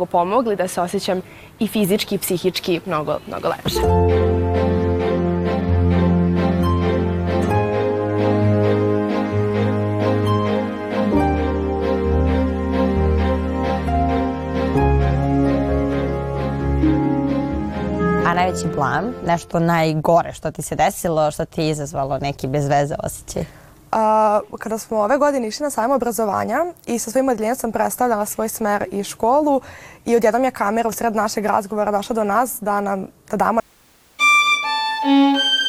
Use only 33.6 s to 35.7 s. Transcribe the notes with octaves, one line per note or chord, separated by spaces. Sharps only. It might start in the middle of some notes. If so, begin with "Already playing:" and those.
D6
A5
C#4
G6